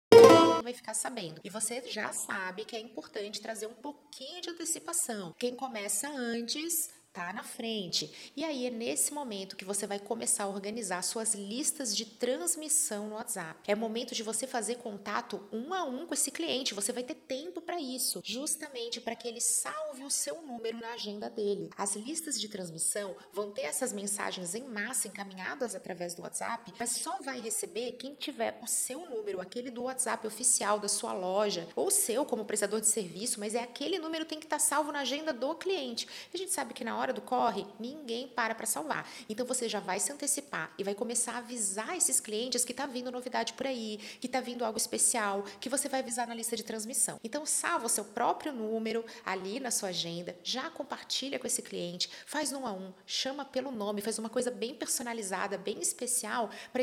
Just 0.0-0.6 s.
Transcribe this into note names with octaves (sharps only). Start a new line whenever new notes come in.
A#4
G4
C5
E4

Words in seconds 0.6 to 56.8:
vai ficar sabendo. E você já sabe que é importante trazer um pouquinho de antecipação. Quem começa antes tá na frente. E aí é nesse momento que você vai começar a organizar suas listas de transmissão no WhatsApp. É momento de você fazer contato um a um com esse cliente. Você vai ter tempo para isso, justamente para que ele salve o seu número na agenda dele. As listas de transmissão vão ter essas mensagens em massa encaminhadas através do WhatsApp, mas só vai receber quem tiver o seu número, aquele do WhatsApp oficial da sua loja, ou seu como prestador de serviço, mas é aquele número que tem que estar tá salvo na agenda do cliente. A gente sabe que na hora hora do corre, ninguém para para salvar. Então você já vai se antecipar e vai começar a avisar esses clientes que está vindo novidade por aí, que está vindo algo especial, que você vai avisar na lista de transmissão. Então salva o seu próprio número ali na sua agenda, já compartilha com esse cliente, faz um a um, chama pelo nome, faz uma coisa bem personalizada, bem especial para